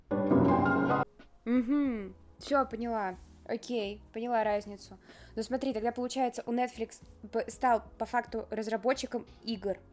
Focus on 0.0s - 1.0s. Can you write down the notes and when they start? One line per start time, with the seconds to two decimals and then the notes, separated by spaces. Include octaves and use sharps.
0.11 G3 D4 B4 C#5
0.31 C2 F#2 F#3 A#3 B3
0.48 G5 G#5 C6
0.63 C#3 F6
0.75 F#1
0.88 B4 D5 D#5 F#5 C6 D#6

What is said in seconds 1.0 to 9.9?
Угу. Все, поняла. Окей, поняла разницу. Но смотри, тогда получается, у Netflix стал по факту разработчиком игр.